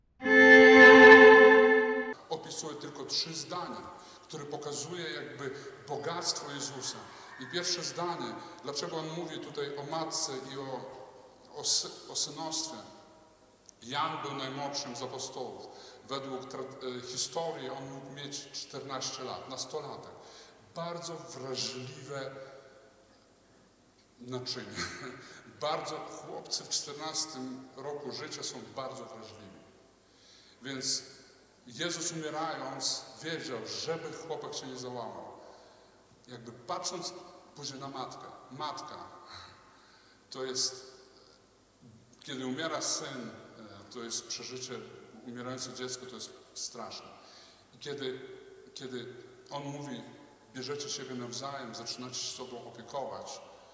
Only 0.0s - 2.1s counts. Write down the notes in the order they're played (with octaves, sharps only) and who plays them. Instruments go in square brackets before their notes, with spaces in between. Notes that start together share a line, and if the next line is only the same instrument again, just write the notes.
[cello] C4 A4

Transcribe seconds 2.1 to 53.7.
opisuje tylko trzy zdania, które pokazuje jakby bogactwo Jezusa. I pierwsze zdanie, dlaczego on mówi tutaj o matce i o, o, sy, o synostwie. Jan był najmłodszym z apostołów. Według e, historii on mógł mieć 14 lat, nastolatek. Bardzo wrażliwe naczynie. Bardzo chłopcy w 14 roku życia są bardzo wrażliwi. Więc Jezus umierając wiedział, żeby chłopak się nie załamał. Jakby patrząc później na matkę. Matka to jest, kiedy umiera syn, to jest przeżycie, umierające dziecko to jest straszne. I kiedy, kiedy on mówi, bierzecie siebie nawzajem, zaczynacie się sobą opiekować,